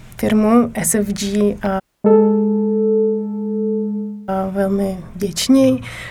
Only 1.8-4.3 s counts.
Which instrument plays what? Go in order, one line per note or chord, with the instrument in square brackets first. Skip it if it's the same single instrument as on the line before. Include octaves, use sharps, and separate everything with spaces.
[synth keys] G#3 A4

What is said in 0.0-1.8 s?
firmu SFG uh,